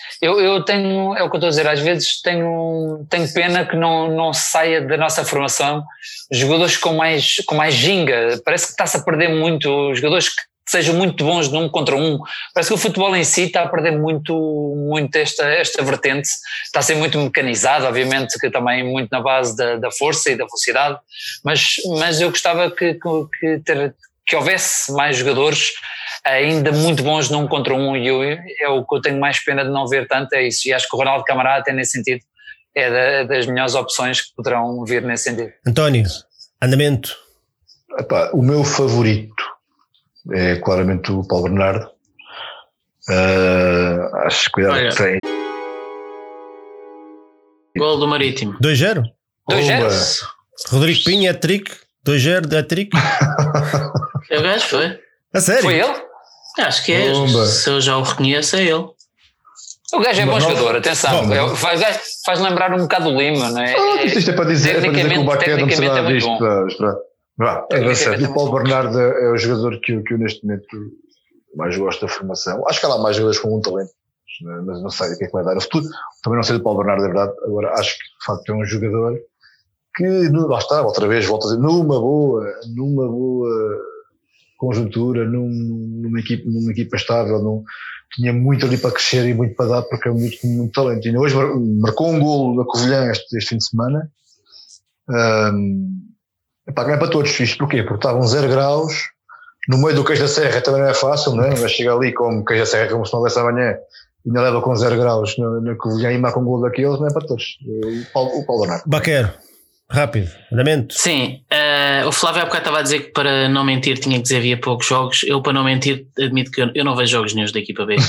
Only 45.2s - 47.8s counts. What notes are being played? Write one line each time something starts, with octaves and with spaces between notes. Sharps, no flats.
D#4 G4 G#4 B4 C#6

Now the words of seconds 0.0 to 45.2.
eu, eu tenho, é o que eu estou a dizer, às vezes tenho, tenho pena que não, não saia da nossa formação jogadores com mais, com mais ginga, parece que está-se a perder muito, jogadores que sejam muito bons num contra um, parece que o futebol em si está a perder muito, muito esta, esta vertente, está a ser muito mecanizado, obviamente que também muito na base da, da força e da velocidade, mas, mas eu gostava que, que, que, ter, que houvesse mais jogadores ainda muito bons num contra um e eu, é o que eu tenho mais pena de não ver tanto, é isso, e acho que o Ronaldo Camarada até nesse sentido é da, das melhores opções que poderão vir nesse sentido. António. Andamento. Epá, o meu favorito é claramente o Paulo Bernardo. Ah, acho que cuidado Olha, que tem.